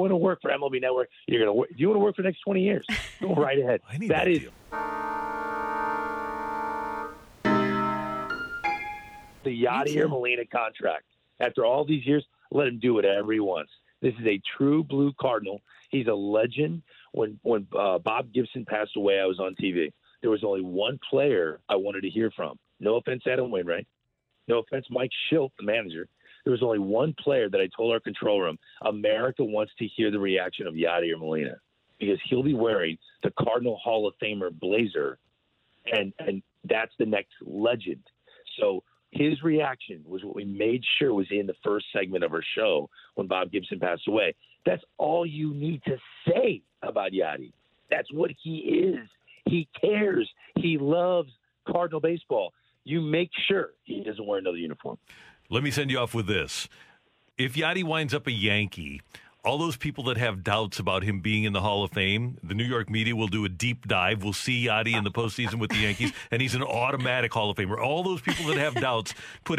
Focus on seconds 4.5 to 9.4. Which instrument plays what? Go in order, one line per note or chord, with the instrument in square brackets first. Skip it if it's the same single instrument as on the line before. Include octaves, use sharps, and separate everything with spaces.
[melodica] A3 D4 D#4 A#4
[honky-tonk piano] C3 G#3 D#4 A6 B6
F6
G#5 C7 D7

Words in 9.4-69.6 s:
the Yadier Molina contract. After all these years, let him do whatever he wants. This is a true blue Cardinal. He's a legend. When when uh, Bob Gibson passed away, I was on TV. There was only one player I wanted to hear from. No offense, Adam Wainwright. No offense, Mike Shildt, the manager. There was only one player that I told our control room, America wants to hear the reaction of Yadier Molina because he'll be wearing the Cardinal Hall of Famer blazer, and and that's the next legend. So his reaction was what we made sure was in the first segment of our show when Bob Gibson passed away. That's all you need to say about Yadi. That's what he is. He cares. He loves Cardinal baseball. You make sure he doesn't wear another uniform. Let me send you off with this. If Yadi winds up a Yankee, all those people that have doubts about him being in the Hall of Fame, the New York media will do a deep dive. We'll see Yadi in the postseason with the Yankees, and he's an automatic Hall of Famer. All those people that have doubts, put